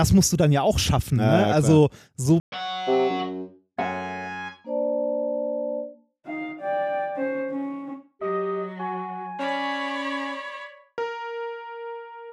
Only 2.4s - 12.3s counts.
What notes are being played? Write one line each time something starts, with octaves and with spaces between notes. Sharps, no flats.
C#5 F#5
C3
F#2
F#2 A3 C#5 F#5 G#5
A#3 D4 C5 D5 A5
D#4 F5
D5 G5
C#4 C5
C#4
F#3 G4 D#5
F#4 G#5
C#4 C#5 D5 B5
A#4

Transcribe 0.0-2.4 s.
das musst du dann ja auch schaffen. Ne? also so